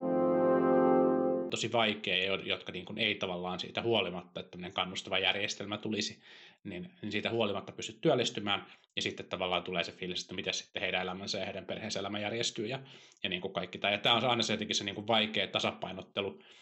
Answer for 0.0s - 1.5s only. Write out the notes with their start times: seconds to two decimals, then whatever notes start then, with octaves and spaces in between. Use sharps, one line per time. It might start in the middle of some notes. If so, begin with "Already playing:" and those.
Already playing: G#1 G#2 F3 A3 C4
0.34 G4 A4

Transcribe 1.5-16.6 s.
tosi vaikea jotka niin kuin ei tavallaan siitä huolimatta, että tämmöinen kannustava järjestelmä tulisi, niin, niin siitä huolimatta pysty työllistymään. Ja sitten tavallaan tulee se fiilis, että miten sitten heidän elämänsä ja heidän perheensä elämä järjestyy ja, ja niin kuin kaikki tämä. Ja tämä on aina se jotenkin se niin kuin vaikea tasapainottelu,